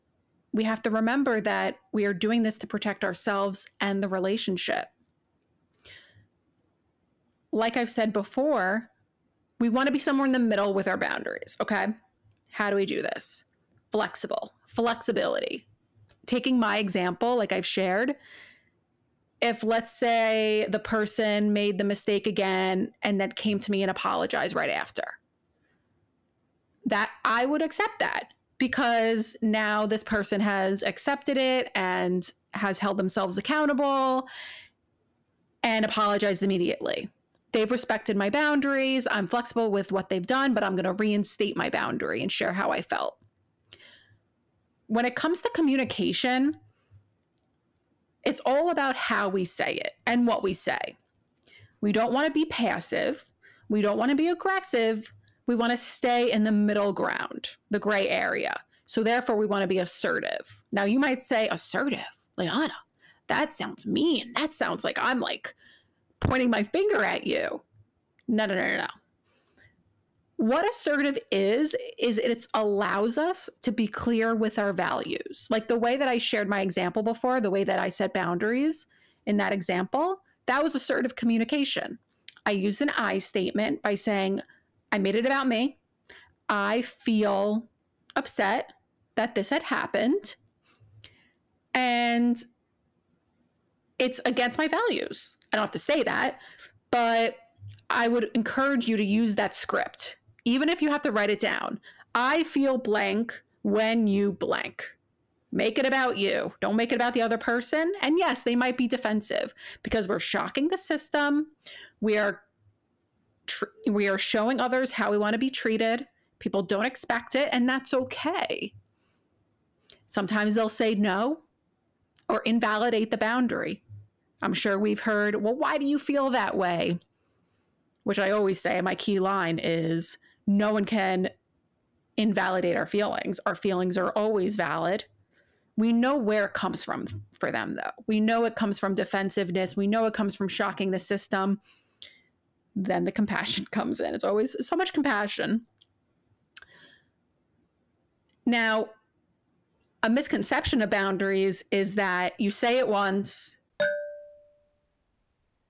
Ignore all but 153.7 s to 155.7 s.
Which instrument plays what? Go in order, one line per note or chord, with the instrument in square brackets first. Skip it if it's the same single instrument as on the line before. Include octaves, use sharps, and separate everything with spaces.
[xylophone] D5 F#6 G6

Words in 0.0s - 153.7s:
we have to remember that we are doing this to protect ourselves and the relationship. Like I've said before, we want to be somewhere in the middle with our boundaries, okay? How do we do this? Flexible, flexibility. Taking my example, like I've shared, if let's say the person made the mistake again and then came to me and apologized right after, that I would accept that because now this person has accepted it and has held themselves accountable and apologized immediately. They've respected my boundaries. I'm flexible with what they've done, but I'm going to reinstate my boundary and share how I felt. When it comes to communication, it's all about how we say it and what we say. We don't want to be passive. We don't want to be aggressive we want to stay in the middle ground, the gray area. So therefore, we want to be assertive. Now, you might say, assertive, Liana, that sounds mean. That sounds like I'm like pointing my finger at you. No, no, no, no, no. What assertive is, is it allows us to be clear with our values. Like the way that I shared my example before, the way that I set boundaries in that example, that was assertive communication. I used an I statement by saying, I made it about me. I feel upset that this had happened. And it's against my values. I don't have to say that, but I would encourage you to use that script, even if you have to write it down. I feel blank when you blank. Make it about you. Don't make it about the other person. And yes, they might be defensive because we're shocking the system. We are tr- we are showing others how we want to be treated. People don't expect it, and that's okay. Sometimes they'll say no or invalidate the boundary. I'm sure we've heard, well, why do you feel that way? Which I always say, my key line is no one can invalidate our feelings. Our feelings are always valid. We know where it comes from for them, though. We know it comes from defensiveness. We know it comes from shocking the system. Then the compassion comes in. It's always so much compassion. Now, a misconception of boundaries is that you say it once